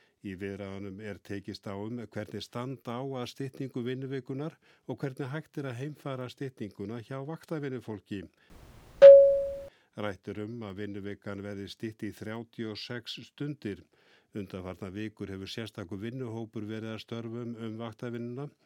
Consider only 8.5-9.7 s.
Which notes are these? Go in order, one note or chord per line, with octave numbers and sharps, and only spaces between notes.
C#5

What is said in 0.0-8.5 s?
Í viðræðanum er tekist á um hvernig standa á að styttingu vinnuvikunar og hvernig hægt er að heimfara styttinguna hjá vaktavinnufólki.